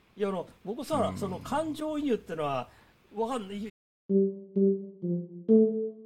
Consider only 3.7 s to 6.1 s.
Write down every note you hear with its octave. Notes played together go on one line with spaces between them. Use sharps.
G3
G3
F3
A3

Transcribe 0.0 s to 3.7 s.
いやあの僕さ、その感情移入ってのはわかんない。